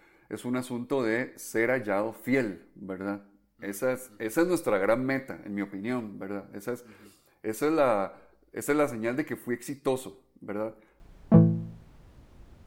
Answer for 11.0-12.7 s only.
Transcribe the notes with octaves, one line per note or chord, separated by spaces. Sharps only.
A2 E3 A3